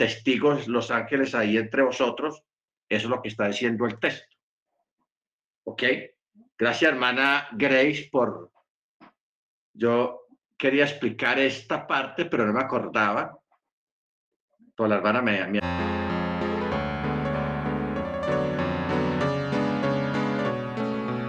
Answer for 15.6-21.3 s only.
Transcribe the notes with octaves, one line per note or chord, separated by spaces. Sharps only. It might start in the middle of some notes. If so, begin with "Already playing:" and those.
Already playing: F2 C#5
F3 G#3
F2
F3 G#3
A4
B4
D2 C#5
D3 G#3 B3
C#5
D2 D5
D3 G#3 B3
F2 C#5
D5
C#5
D5
D3 F#3 B3 D4 C#5
F2 C#5
D3 F#3 B3 D4
C#3 D5
G#3 B3 D4
C#3 C#5
G#3 B3 D4
D5
B2 C#5
A3 C#4
B2